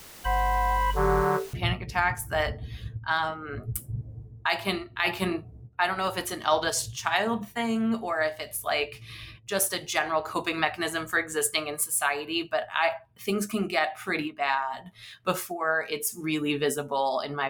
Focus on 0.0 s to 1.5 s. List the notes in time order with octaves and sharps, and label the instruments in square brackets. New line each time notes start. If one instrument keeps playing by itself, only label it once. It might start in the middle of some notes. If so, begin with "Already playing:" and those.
[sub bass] G1 [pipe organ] C5 B5 [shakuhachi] F#5
[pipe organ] D3 F#3 [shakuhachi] G4